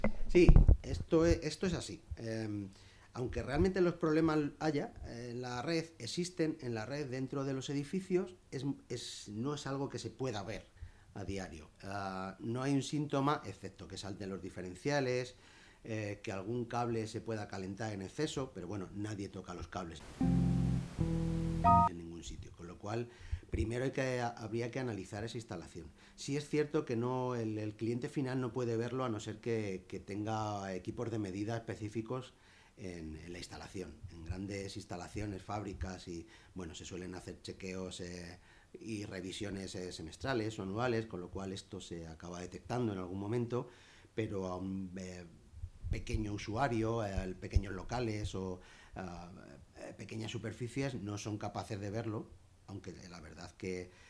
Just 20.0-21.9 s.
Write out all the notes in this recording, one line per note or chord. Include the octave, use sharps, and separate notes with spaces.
C2 F3 C4
E1 E3
F2 A2 F5 A#5 D#6